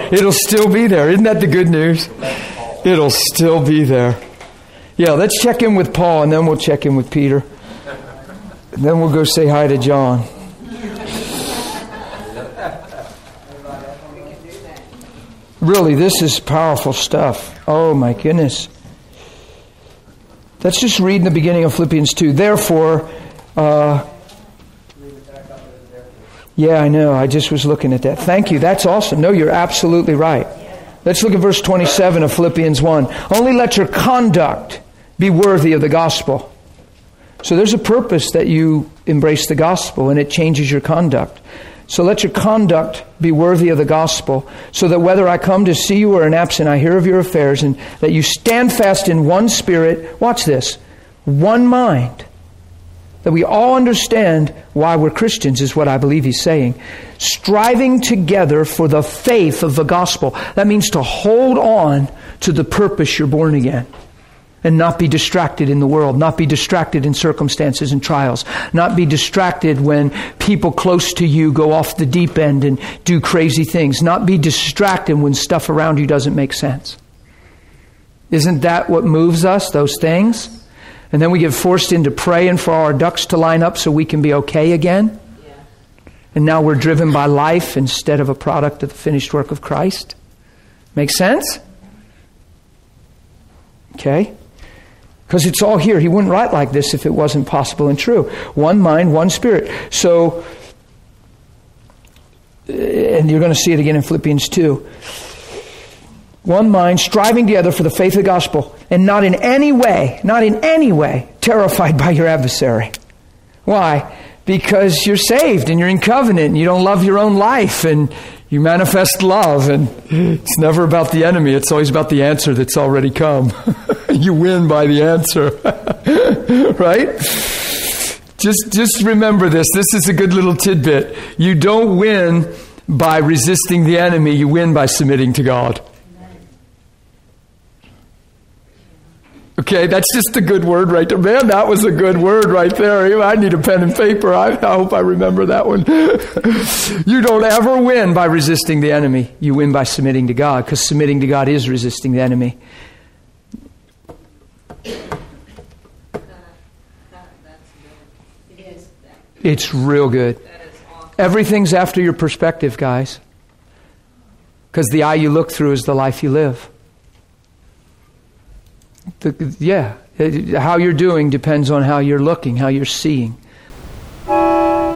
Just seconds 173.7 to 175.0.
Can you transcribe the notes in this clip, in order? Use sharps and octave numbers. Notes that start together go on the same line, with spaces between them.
E4 F#4 D5 G#5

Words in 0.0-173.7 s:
It'll still be there. Isn't that the good news? It'll still be there. Yeah, let's check in with Paul and then we'll check in with Peter. And then we'll go say hi to John. Really, this is powerful stuff. Oh my goodness. Let's just read in the beginning of Philippians 2. Therefore, uh, yeah, I know. I just was looking at that. Thank you. That's awesome. No, you're absolutely right. Let's look at verse 27 of Philippians 1. Only let your conduct be worthy of the gospel. So there's a purpose that you embrace the gospel and it changes your conduct. So let your conduct be worthy of the gospel, so that whether I come to see you or in absent, I hear of your affairs, and that you stand fast in one spirit. Watch this one mind. That we all understand why we're Christians, is what I believe he's saying. Striving together for the faith of the gospel. That means to hold on to the purpose you're born again and not be distracted in the world, not be distracted in circumstances and trials, not be distracted when people close to you go off the deep end and do crazy things, not be distracted when stuff around you doesn't make sense. Isn't that what moves us, those things? And then we get forced into praying for our ducks to line up so we can be okay again. And now we're driven by life instead of a product of the finished work of Christ. Make sense? Okay? Because it's all here. He wouldn't write like this if it wasn't possible and true. One mind, one spirit. So, uh, and you're going to see it again in Philippians 2. One mind, striving together for the faith of the gospel, and not in any way, not in any way, terrified by your adversary. Why? Because you're saved and you're in covenant and you don't love your own life and you manifest love, and it's never about the enemy, it's always about the answer that's already come. you win by the answer. right? Just, just remember this. This is a good little tidbit. You don't win by resisting the enemy, you win by submitting to God. Okay, that's just a good word right there. Man, that was a good word right there. I need a pen and paper. I, I hope I remember that one. you don't ever win by resisting the enemy. You win by submitting to God, because submitting to God is resisting the enemy. It's real good. Everything's after your perspective, guys. Because the eye you look through is the life you live. The, yeah, uh, how you're doing depends on how you're looking, how you're seeing.